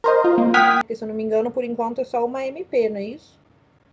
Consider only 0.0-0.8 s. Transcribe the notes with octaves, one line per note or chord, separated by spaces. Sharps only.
A#4 C5 D#5
F4
A#3
F#5 G5 D#6 F6 G#6 B6